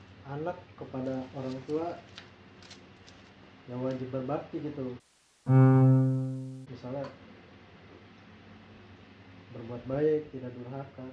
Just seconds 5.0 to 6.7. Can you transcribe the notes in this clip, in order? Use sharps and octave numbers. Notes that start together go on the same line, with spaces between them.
C3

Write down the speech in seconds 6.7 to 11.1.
Misalnya berbuat baik tidak durhaka.